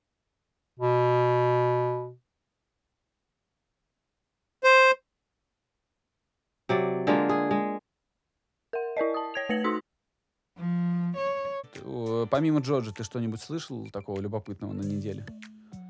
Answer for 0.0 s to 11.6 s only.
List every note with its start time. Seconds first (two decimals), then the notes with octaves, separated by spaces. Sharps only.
0.79 B2
4.64 C5
6.69 C3 F#3 D5
7.07 D3 G#3 A#3 F4
7.29 G#4
7.51 G#3
8.73 A#4 F#5
8.97 E4 A#4 D5 D#5
9.14 A5 D#6
9.34 C#5 G#6 F7
9.49 A3 B4 A#6 C#7 F#7
9.64 D#4 F#4 C6 E6 B6
10.58 F3
11.17 C#5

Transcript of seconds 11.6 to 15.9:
Э, Помимо Джорджа, ты что-нибудь слышал такого любопытного на неделе?